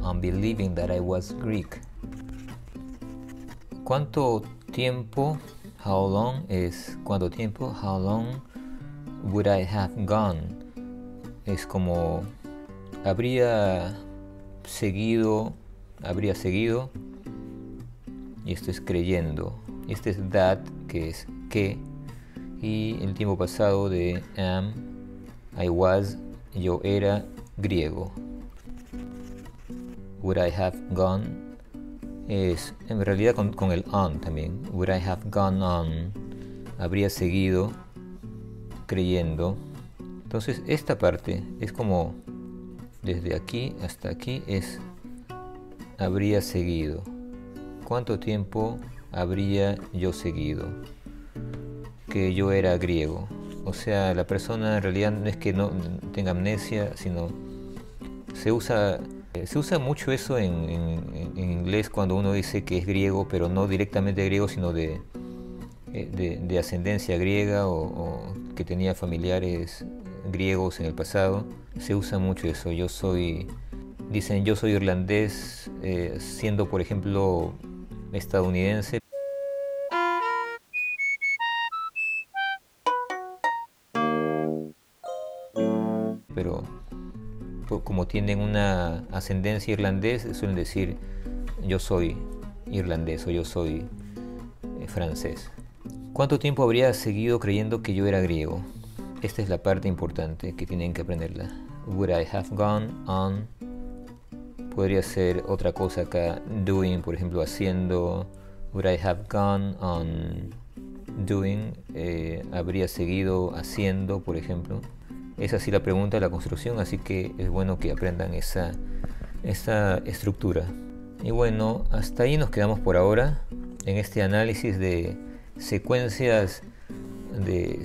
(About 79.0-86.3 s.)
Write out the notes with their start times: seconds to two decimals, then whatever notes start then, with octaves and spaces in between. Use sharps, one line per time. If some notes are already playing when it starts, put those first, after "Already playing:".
79.13 C#5
79.91 F4 B5
80.22 A#4
80.74 D#7
80.98 C#7
81.22 C#7
81.40 A#5
81.72 E6
81.96 E7
82.34 G5
82.86 B4
83.10 F#4
83.44 A#5
83.95 D#2 A#3
85.04 C5 D#5 F5
85.56 A2 F#3 C4 C#5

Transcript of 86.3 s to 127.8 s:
pero como tienen una ascendencia irlandés, suelen decir yo soy irlandés o yo soy eh, francés. ¿Cuánto tiempo habría seguido creyendo que yo era griego? Esta es la parte importante que tienen que aprenderla. Would I have gone on? Podría ser otra cosa acá, doing, por ejemplo, haciendo. Would I have gone on doing? Eh, habría seguido haciendo, por ejemplo. Es así la pregunta de la construcción, así que es bueno que aprendan esa, esa estructura. Y bueno, hasta ahí nos quedamos por ahora en este análisis de secuencias de